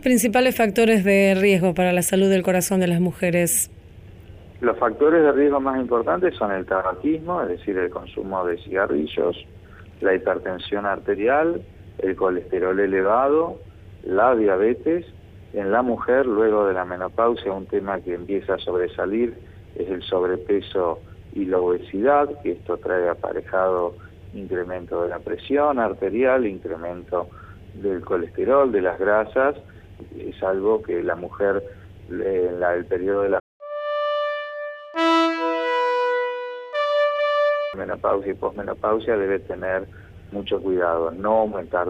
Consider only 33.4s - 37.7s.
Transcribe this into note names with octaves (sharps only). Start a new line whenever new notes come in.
D5
E4
B4
D5
D5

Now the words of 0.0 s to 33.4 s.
principales factores de riesgo para la salud del corazón de las mujeres? Los factores de riesgo más importantes son el tabaquismo, es decir, el consumo de cigarrillos, la hipertensión arterial, el colesterol elevado, la diabetes. En la mujer, luego de la menopausia, un tema que empieza a sobresalir es el sobrepeso y la obesidad, que esto trae aparejado incremento de la presión arterial, incremento del colesterol, de las grasas. Es algo que la mujer en el periodo de la